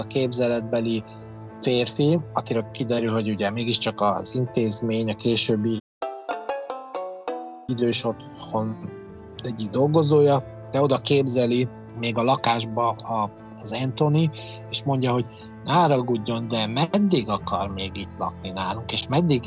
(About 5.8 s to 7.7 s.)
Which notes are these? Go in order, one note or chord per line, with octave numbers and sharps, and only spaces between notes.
G4 E5
A3 D#4 F5
C#5 G#5
C4
F#3 C#5
B3 E4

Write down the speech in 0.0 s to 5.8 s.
képzeletbeli férfi, akiről kiderül, hogy ugye mégiscsak az intézmény, a későbbi